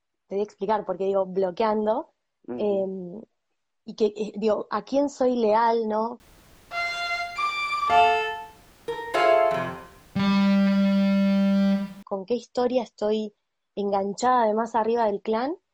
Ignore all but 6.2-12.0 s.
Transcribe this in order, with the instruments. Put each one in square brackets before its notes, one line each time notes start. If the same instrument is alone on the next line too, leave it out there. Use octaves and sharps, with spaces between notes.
[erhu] F5
D6
[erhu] A4 [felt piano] F5
[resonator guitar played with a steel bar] A#4
F4 G#4 A4 C#5 E5 F5
F2 C3
[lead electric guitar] G3 B5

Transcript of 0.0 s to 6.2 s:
te voy a explicar por qué digo bloqueando, eh, y que eh, digo, a quién soy leal, ¿no?